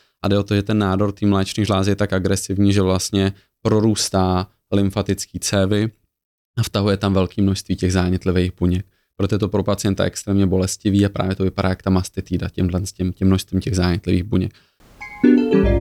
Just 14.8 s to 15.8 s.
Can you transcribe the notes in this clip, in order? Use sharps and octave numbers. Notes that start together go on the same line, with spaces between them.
G#5 C6 C7 C#7
B3 D4 F#4 G4 A#4
A4 F5
E3 G3 C#4 G4 A4
A#1 D#2 G#2 C#4 F4 D5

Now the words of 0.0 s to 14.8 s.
a jde o to, že ten nádor té mléčných žlázy je tak agresivní, že vlastně prorůstá lymfatický cévy a vtahuje tam velké množství těch zánětlivých buněk proto je to pro pacienta extrémně bolestivý a právě to vypadá jak ta mastitída těmhle s tím, tím množstvím těch zánětlivých buněk.